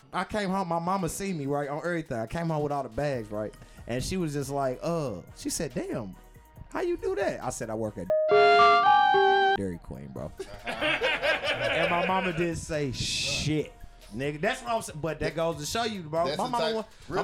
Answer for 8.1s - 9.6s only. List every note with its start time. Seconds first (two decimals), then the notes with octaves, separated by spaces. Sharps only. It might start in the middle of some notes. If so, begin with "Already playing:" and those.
Already playing: D#5
8.31 G#4 F5
8.59 D6
8.86 G5 G#5
9.14 G4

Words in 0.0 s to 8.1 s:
I came home. My mama see me right on everything. I came home with all the bags right, and she was just like, "Uh," she said, "Damn, how you do that?" I said, "I work at